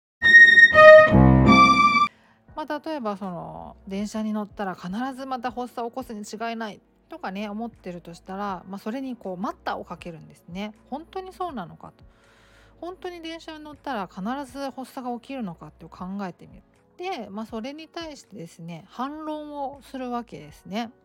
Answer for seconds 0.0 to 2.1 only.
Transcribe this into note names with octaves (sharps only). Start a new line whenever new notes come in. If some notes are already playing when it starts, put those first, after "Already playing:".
A#6
D#5
C2
D6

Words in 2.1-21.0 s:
まあ、例えばその電車に乗ったら必ずまた発作を起こすに違いないとかね思ってるとしたら、まあ、それにこう「待った」をかけるんですね。本当にそうなのかと。本当に電車に乗ったら必ず発作が起きるのかって考えてみる。で、まあ、それに対してですね反論をするわけですね。